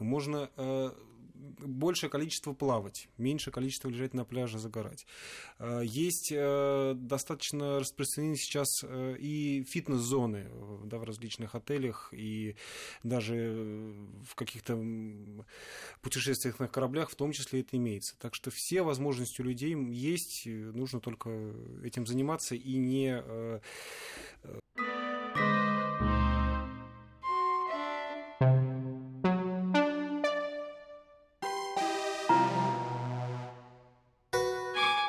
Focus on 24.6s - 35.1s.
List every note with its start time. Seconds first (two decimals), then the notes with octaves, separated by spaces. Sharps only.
24.78 A3 B3 D5 D#6 B6
25.35 D3 G#3 B4 C5 D#5 D6 A#6 B6
26.00 C#2 A#2 G#3 C4 D#4 C5
27.23 F#4 C6
27.68 D4 E5
28.41 C3
29.24 F#3
29.74 D4
30.24 D5
31.42 G4 B4 C6
31.76 E4 G4 D#5 G5
32.29 C3 F3 G3 E4 F4 A#4 A#5
32.67 B2
34.33 F#4 B4
34.74 G#5 D6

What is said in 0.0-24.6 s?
Можно э, большее количество плавать, меньшее количество лежать на пляже, загорать. Э, Есть э, достаточно распространены сейчас э, и фитнес-зоны да, в различных отелях, и даже в каких-то путешествиях на кораблях в том числе это имеется. Так что все возможности у людей есть, нужно только этим заниматься и не